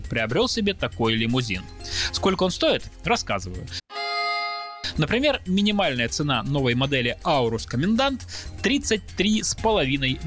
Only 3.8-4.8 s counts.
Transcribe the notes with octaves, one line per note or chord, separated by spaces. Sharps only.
G#4 F5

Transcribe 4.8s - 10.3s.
Например, минимальная цена новой модели Aurus Комендант 33,5